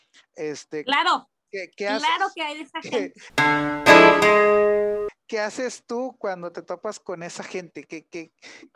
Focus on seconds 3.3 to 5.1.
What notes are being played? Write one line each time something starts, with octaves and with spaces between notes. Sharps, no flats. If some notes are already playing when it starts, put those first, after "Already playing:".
D3
F3 G#3 D4 E4 A4
G#3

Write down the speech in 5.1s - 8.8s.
¿qué, haces tú cuando te topas con esa gente? ¿Qué, qué,